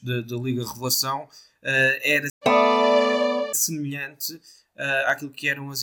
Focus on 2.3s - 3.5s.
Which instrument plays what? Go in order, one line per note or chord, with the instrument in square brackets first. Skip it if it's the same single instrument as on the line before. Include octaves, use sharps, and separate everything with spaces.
[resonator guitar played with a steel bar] A3 [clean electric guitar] B3 [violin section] D5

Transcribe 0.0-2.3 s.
da Liga Revelação era